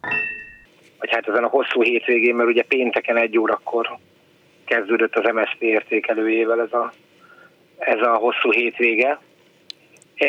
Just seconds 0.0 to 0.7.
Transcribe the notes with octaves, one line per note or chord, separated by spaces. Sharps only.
A6 A#6 E7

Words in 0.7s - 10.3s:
vagy hát ezen a hosszú hétvégén, mert ugye pénteken egy órakor kezdődött az MSZP értékelőjével ez a, ez a hosszú hétvége.